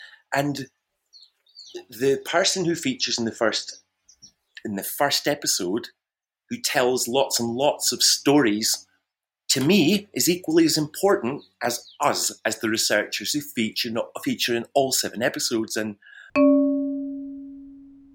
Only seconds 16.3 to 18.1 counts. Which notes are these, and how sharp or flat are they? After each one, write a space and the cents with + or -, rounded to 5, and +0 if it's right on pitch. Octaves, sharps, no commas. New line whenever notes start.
C#4 -10 D5 +0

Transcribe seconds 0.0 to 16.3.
And the person who features in the first in the first episode, who tells lots and lots of stories, to me is equally as important as us, as the researchers who feature feature in all seven episodes. And